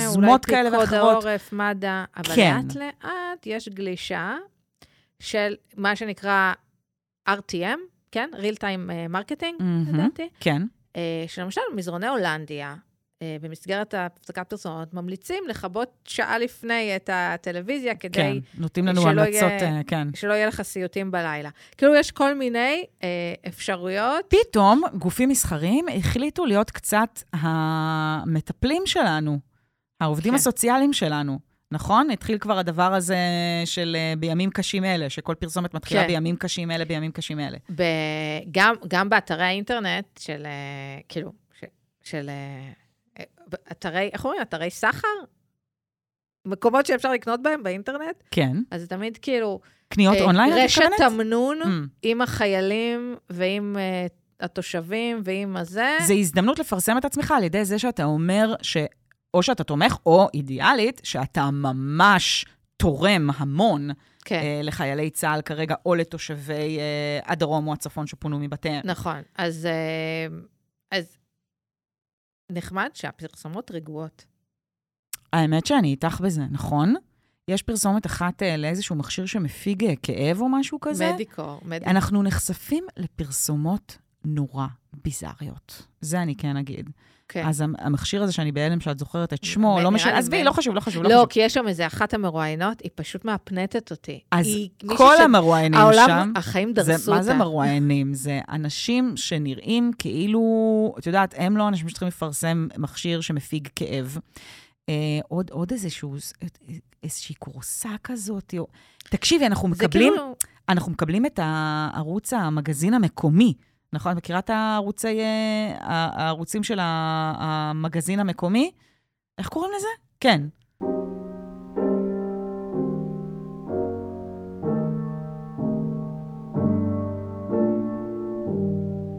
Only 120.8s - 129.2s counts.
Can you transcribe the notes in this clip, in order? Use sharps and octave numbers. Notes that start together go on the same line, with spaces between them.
F#3 C4 D#4 G4
G3 C4 D#4 A4
D#3 G3 C4 F#4
F#2 F#3 A#3 D#4
D#3 A3 D#4 A4
C3 D#3 A3 D#4
G2 D3 A3 D#4
A#2 A3 D4 A4
G2 D#3 G3